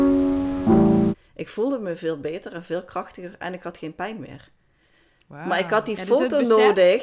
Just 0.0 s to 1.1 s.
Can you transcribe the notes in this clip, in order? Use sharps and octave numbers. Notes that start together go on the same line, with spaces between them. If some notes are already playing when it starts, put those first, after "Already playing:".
Already playing: F#2 C#4
A2 E3 G3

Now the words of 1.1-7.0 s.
Ik voelde me veel beter en veel krachtiger en ik had geen pijn meer. Maar ik had die Ja, dus foto het besef, nodig.